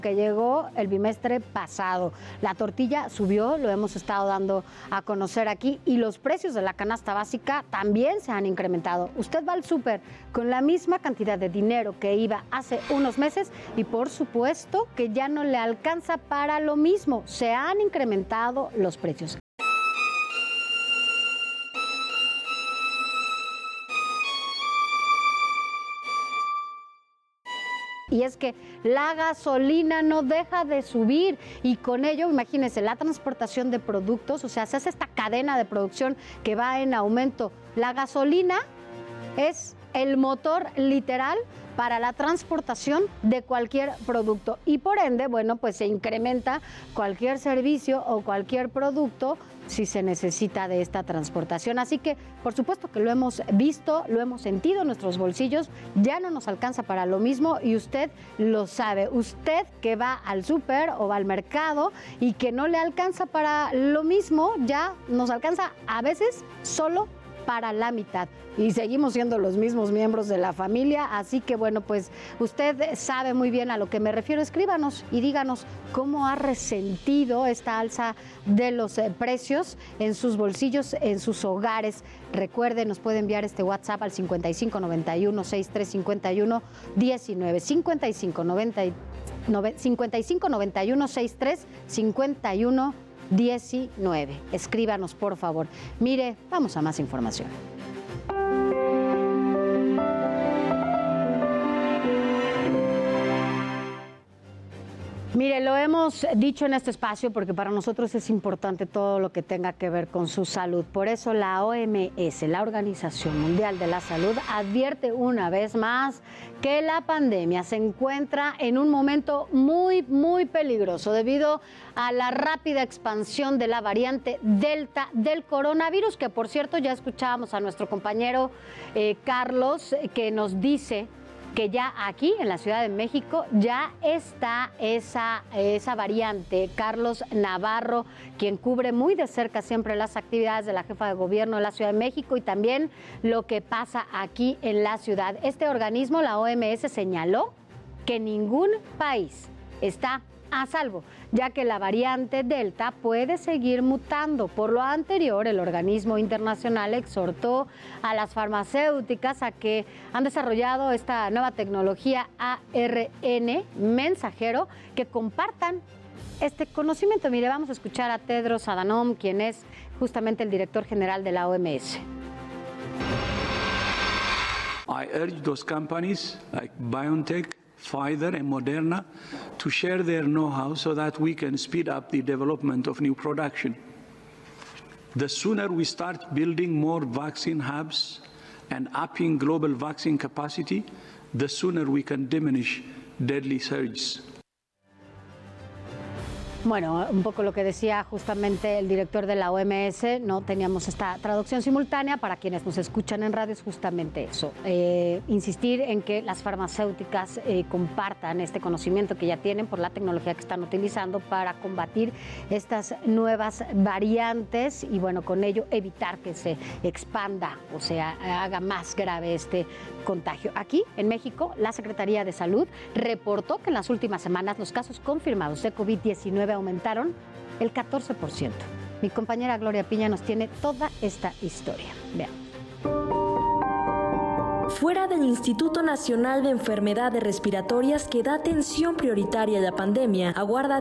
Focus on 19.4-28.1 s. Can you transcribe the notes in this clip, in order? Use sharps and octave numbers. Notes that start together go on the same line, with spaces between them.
E6
D#6
F6
E6
F6
E6
D#6
C#6
D6
D6
B5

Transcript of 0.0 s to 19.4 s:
que llegó el bimestre pasado. La tortilla subió, lo hemos estado dando a conocer aquí, y los precios de la canasta básica también se han incrementado. Usted va al súper con la misma cantidad de dinero que iba hace unos meses y por supuesto que ya no le alcanza para lo mismo. Se han incrementado los precios.